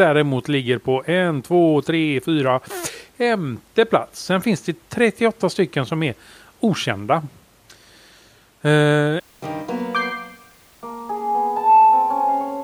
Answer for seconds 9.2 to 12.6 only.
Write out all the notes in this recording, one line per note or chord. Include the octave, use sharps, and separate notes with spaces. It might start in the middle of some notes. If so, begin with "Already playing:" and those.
G2 D#3 G3
F#3 A#3 B3
D6 G6 C7
A#3
G#4
B3
A5
C4
C#4
F5
C#5